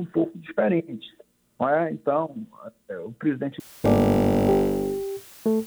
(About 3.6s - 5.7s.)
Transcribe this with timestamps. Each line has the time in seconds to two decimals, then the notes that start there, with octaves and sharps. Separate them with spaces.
3.84 G1 G#2 A#3 D5
4.49 G4
5.46 A3 A4